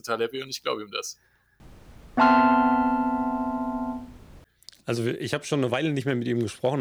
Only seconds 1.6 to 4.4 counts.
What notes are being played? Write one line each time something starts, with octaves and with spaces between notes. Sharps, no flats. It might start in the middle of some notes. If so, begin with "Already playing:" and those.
B3 C4 E5 A5 C6 F6